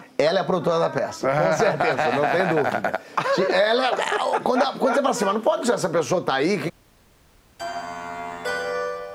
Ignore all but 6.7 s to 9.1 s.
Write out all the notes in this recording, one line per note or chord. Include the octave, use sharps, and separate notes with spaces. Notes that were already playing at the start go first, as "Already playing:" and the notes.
F2 B2 F5 G5
B4 D5 G5